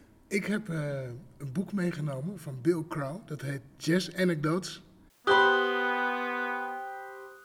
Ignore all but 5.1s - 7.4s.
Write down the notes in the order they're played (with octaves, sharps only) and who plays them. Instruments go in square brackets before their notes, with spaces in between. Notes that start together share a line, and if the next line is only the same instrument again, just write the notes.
[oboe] B3 [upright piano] G4 C5 B5 [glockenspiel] D#6 F#6 G7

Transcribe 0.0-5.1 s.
Ik heb uh, een boek meegenomen van Bill Crow. Dat heet Jazz Anecdotes.